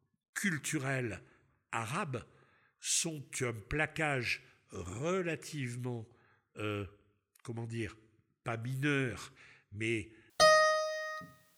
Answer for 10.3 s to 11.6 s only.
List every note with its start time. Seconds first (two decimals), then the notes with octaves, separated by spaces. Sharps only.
10.40 D#5